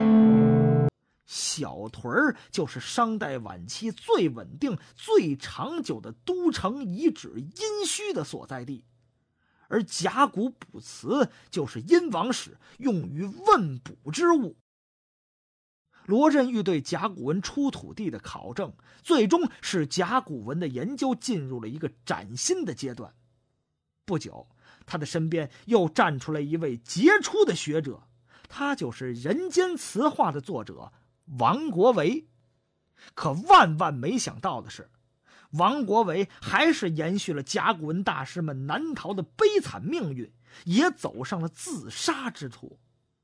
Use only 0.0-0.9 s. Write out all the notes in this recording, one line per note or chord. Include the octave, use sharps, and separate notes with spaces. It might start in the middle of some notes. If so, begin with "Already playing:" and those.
Already playing: D2 D3 A3 C4
C3 D#3